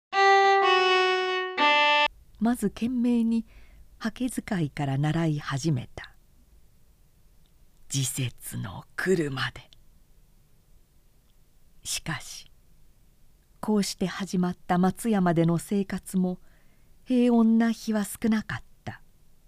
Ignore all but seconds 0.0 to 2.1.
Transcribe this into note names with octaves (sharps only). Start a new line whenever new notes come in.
G4
F#4
D4